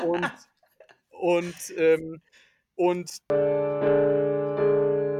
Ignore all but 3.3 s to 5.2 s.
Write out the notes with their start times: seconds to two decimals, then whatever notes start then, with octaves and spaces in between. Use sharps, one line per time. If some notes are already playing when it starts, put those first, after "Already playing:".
Already playing: D3 G#3 D4 A4 D5
3.81 D3 G#3 D4 A4 D5
4.57 D3 G#3 D4 A4 D5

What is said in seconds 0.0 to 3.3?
und und ähm, und